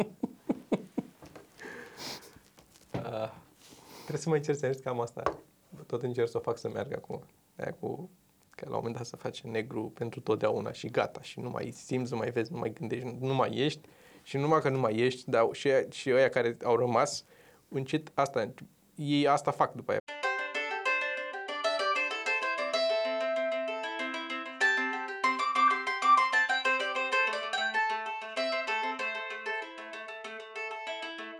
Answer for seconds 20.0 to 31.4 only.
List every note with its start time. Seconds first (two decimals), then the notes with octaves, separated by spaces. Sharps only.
20.08 D4
20.23 G4 C5
20.39 D4
20.55 D4 A4
20.71 G4
20.85 D4 C5
21.01 D4
21.17 D4
21.33 G4
21.48 D4 D5
21.64 D4 E5
21.79 G4 D5
21.95 D4 C5
22.10 E4 A4
22.26 A4 C5
22.42 E4 C5
22.58 C4 D5
22.73 C4 E5
22.89 A4
23.05 C4
23.20 C4
23.36 C4
23.52 C4
23.68 A4
23.83 E4
23.99 C4
24.14 E4
24.30 C4
24.46 C4
24.61 G4 A5
24.77 C4
24.93 G4
25.08 G4
25.24 C4 C6
25.39 C4 D6
25.55 C4 D6
25.70 G4 C6
25.87 G4 C6
26.02 C4 D6
26.17 C4 C6
26.32 C4 A5
26.49 C4 G5
26.65 C4 C5
26.80 G4 D5
26.95 C4 C5
27.12 A4 C5
27.27 A3
27.33 D5
27.43 A3
27.53 A3 G5
27.74 A4 A5
27.90 A3
28.06 A4
28.22 A3
28.36 C4 E5
28.52 C4
28.67 A3 A4
28.83 C4
28.99 A3 C5
29.15 A4
29.30 A3
29.46 A4
29.62 E4
29.78 A3
29.93 A3
30.08 A3
30.24 A3
30.40 A3
30.56 A4
30.71 A4
30.87 E4
31.02 E4
31.18 A3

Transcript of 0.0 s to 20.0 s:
Ah, trebuie să mă încerc să cam asta. Tot încerc să o fac să meargă acum. Aia cu că la un moment dat să face negru pentru totdeauna și gata. Și nu mai simți, nu mai vezi, nu mai gândești, nu, nu mai ești. Și numai că nu mai ești, dar și, și ăia care au rămas, încet asta, ei asta fac după aia.